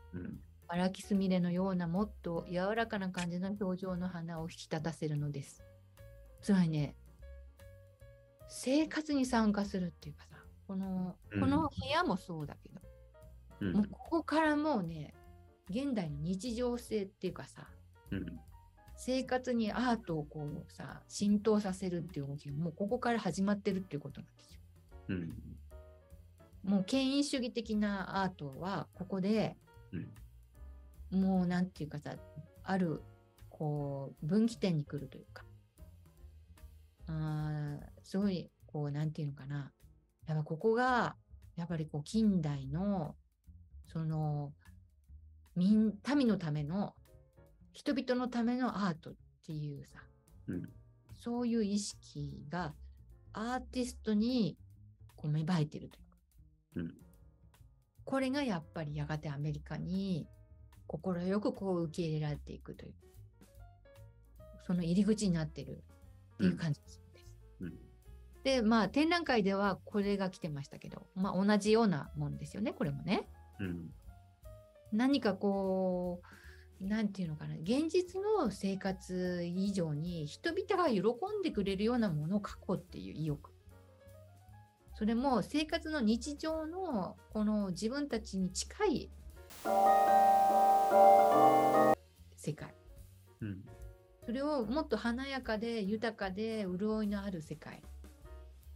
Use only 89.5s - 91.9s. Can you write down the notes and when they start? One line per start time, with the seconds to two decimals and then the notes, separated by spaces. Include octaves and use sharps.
89.65 A2 G3 F5
89.86 D#5
90.07 A2 G3 G5
90.49 A2 G3
90.91 A2 G3 F5
91.04 F5
91.19 F5
91.31 C3 D#3 A3 D5
91.73 C3 D#3 A3 D#5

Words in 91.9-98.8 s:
世界。うん。それをもっと華やかで豊かで潤いのある世界。